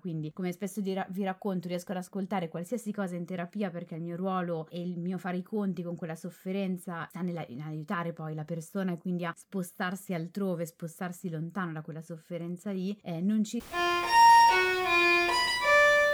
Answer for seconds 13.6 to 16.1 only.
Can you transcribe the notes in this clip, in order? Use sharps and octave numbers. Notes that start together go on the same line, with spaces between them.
F4
A#5
F#4
F4
B5
D5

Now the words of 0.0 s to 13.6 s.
Quindi come spesso vi racconto riesco ad ascoltare qualsiasi cosa in terapia perché il mio ruolo e il mio fare i conti con quella sofferenza sta nell'aiutare poi la persona e quindi a spostarsi al altrove, spostarsi lontano da quella sofferenza lì, eh, non ci